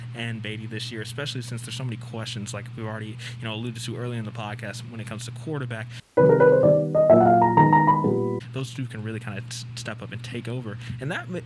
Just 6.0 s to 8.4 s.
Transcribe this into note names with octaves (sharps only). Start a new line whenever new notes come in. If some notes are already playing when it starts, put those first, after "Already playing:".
C3 D#3 G3 B4
A#4
B4
C5
D#3 G3 B3 D5
D#5
A#2 F#3 A#3 E5
F#5
F5
A#5
D#3 G#3 B3 A#5
A#5
B5
A#2 G3 B3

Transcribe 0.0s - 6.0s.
and Beatty this year, especially since there's so many questions like we've already you know alluded to earlier in the podcast when it comes to quarterback.